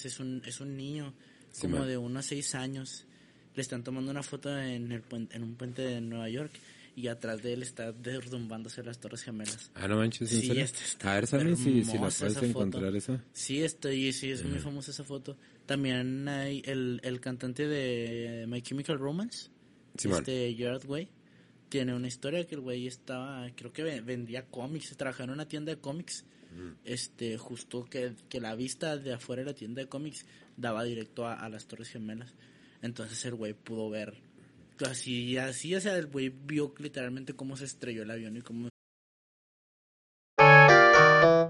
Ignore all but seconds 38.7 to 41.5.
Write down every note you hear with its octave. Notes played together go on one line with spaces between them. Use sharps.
D3 A4 C#5 G#5
A#3 F4 G4 D5
D#3 F#4 A#4
E3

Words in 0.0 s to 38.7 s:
Es un, es un niño, Sí, como man. de unos seis años. Le están tomando una foto en el puente, en un puente de Nueva York. Y atrás de él está derrumbándose las Torres Gemelas. Ah, no manches, ¿en Sí, serio? esta está A ver, Sammy, si, si la puedes encontrar esa. Sí, estoy, sí, es muy famosa esa foto. También hay el, el cantante de My Chemical Romance, Simón. este Gerard Way, tiene una historia que el güey estaba, creo que ve- vendía cómics, trabajaba en una tienda de cómics, este, justo que, que la vista de afuera de la tienda de cómics daba directo a, a las Torres Gemelas. Entonces el güey pudo ver así, así, o sea, el güey vio literalmente cómo se estrelló el avión y cómo